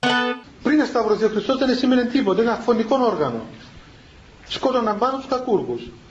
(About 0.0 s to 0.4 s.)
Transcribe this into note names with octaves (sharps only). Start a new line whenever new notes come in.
B3 A4 B4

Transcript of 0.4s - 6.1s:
πριν να σταυρωθεί ο Χριστός δεν σήμαινε τίποτα, ένα φωνικό όργανο. Σκότωναν πάνω τους κακούργους